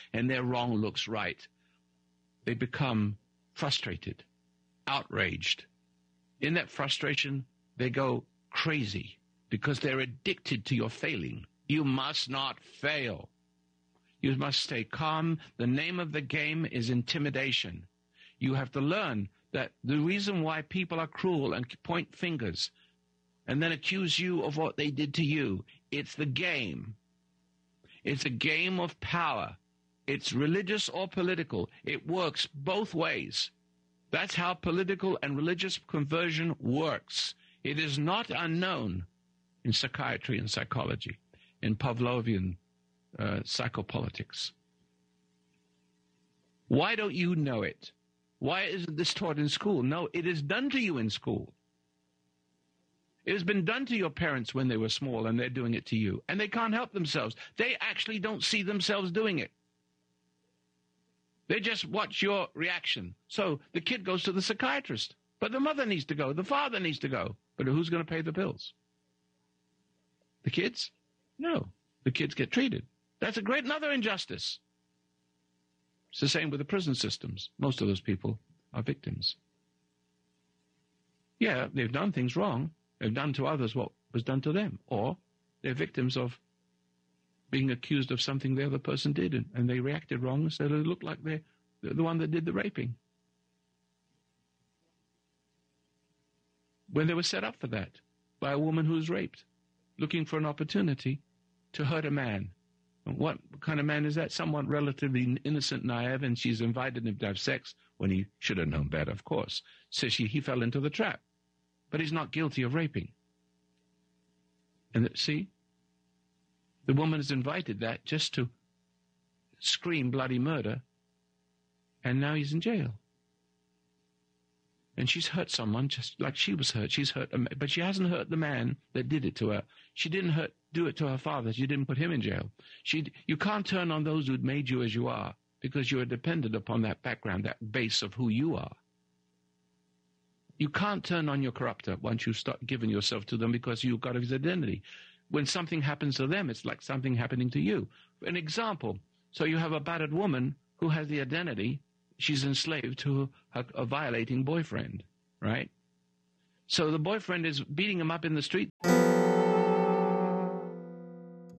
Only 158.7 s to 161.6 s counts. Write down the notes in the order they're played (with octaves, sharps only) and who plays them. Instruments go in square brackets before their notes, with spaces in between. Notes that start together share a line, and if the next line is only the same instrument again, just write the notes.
[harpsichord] F3 B3 [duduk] F#3 [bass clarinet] G4 [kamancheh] A4